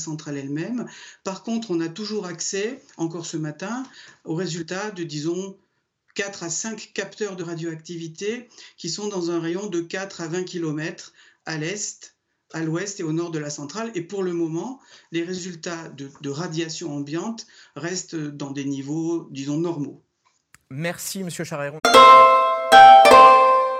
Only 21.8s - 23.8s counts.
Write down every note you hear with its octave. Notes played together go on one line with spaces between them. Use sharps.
F5
C5 E5
E5 G5
D5
C5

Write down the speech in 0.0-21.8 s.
centrale elle-même. Par contre, on a toujours accès, encore ce matin, aux résultats de, disons, 4 à 5 capteurs de radioactivité qui sont dans un rayon de 4 à 20 km à l'est, à l'ouest et au nord de la centrale. Et pour le moment, les résultats de, de radiation ambiante restent dans des niveaux, disons, normaux. Merci, Monsieur Charéron,